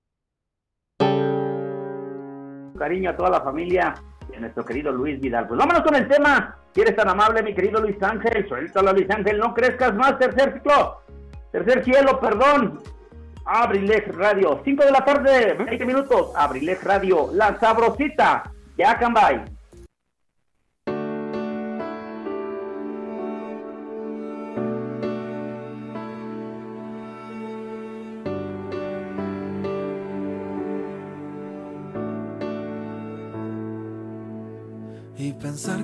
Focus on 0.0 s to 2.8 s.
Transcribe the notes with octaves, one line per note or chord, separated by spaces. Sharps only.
C#3 G3 A4 G5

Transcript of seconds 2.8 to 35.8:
cariño a toda la familia de nuestro querido Luis Vidal. Pues vámonos con el tema. Si eres tan amable, mi querido Luis Ángel, suéltalo Luis Ángel, no crezcas más, tercer ciclo, tercer cielo, perdón. Abrilex Radio, 5 de la tarde, 20 minutos, Abrilex Radio, la sabrosita, ya cambay. Pensar